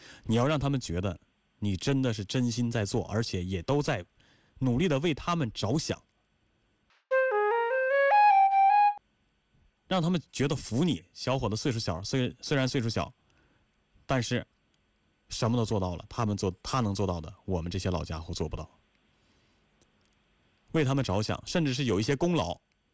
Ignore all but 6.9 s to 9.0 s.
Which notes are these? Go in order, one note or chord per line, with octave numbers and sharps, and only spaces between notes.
C5
G#4
A#4
C5
C#5
G#5
G5
G5
G#5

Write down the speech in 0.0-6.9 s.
你要让他们觉得。你真的是真心在做，而且也都在努力的为他们着想，